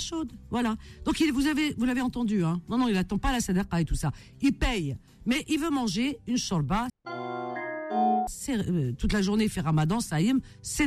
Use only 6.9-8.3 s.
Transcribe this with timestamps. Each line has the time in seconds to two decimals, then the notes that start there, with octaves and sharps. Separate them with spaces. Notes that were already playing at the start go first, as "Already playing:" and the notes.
7.06 B2 F4 G5 F6
7.56 D#4 G#6 A#6 C7
7.90 A3 F4 G#4 F#5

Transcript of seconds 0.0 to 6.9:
chaude. Voilà. Donc, il, vous avez, vous l'avez entendu, hein. Non, non, il attend pas la sadaqa et tout ça. Il paye. Mais il veut manger une shorba,